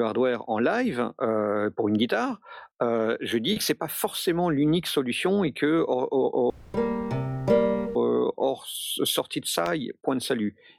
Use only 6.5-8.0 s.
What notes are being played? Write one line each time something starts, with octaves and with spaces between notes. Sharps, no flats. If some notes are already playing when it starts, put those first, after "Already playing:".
G3 A#3
C3
G3 A#3